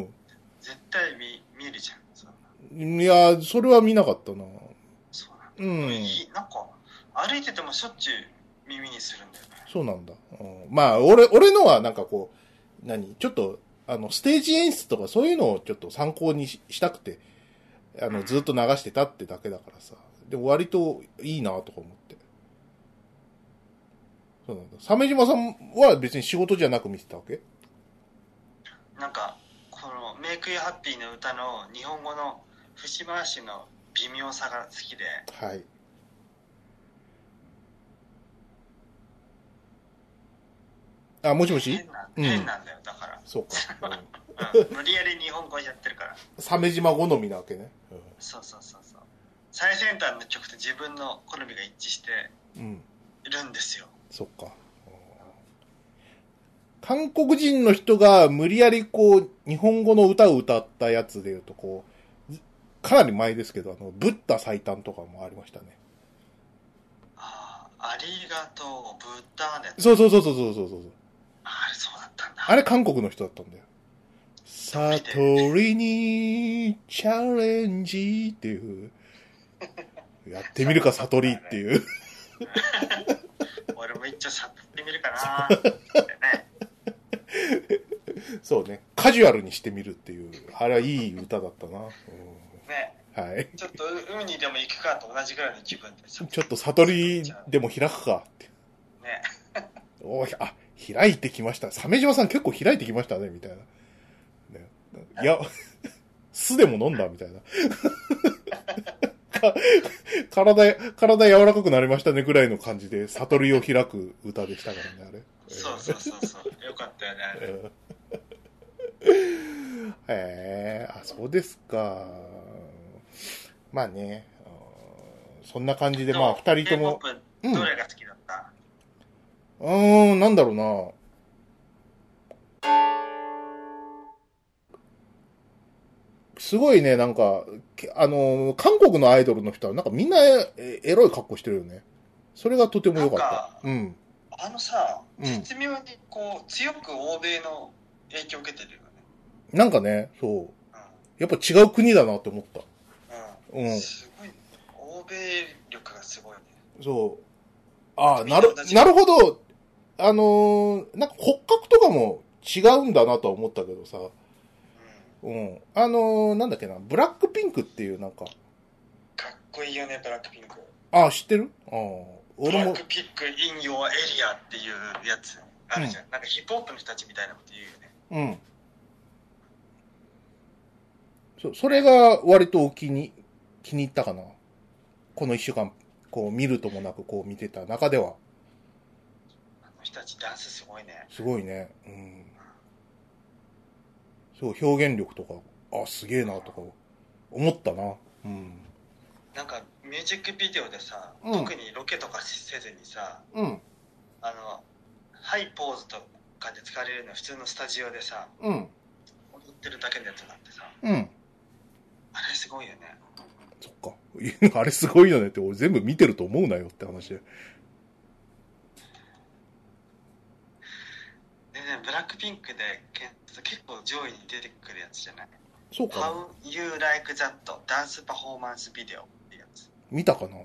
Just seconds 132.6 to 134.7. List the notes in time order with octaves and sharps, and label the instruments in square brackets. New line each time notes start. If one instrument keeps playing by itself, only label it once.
[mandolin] A3 D4 G#4 C#5